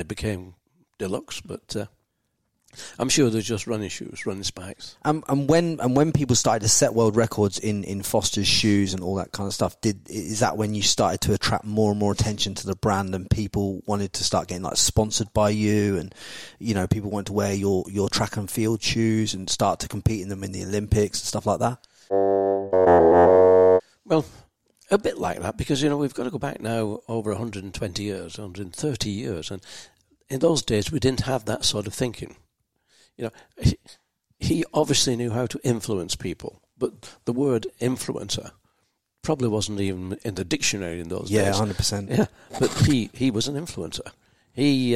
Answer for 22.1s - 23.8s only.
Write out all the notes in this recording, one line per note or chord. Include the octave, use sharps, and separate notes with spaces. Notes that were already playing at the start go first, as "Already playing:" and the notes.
Already playing: G2
F#2
F2
E2
F2
F#2